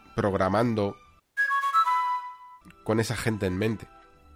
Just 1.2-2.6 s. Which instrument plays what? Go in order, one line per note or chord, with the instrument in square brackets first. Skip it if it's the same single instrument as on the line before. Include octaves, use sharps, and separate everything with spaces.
[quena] G#6
C#6
C#6
E6
B5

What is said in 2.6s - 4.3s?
con esa gente en mente.